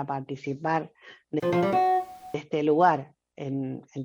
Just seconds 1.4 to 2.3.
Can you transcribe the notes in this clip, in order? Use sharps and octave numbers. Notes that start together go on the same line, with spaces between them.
F3
F3
G3
F#4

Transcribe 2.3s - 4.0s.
este lugar en el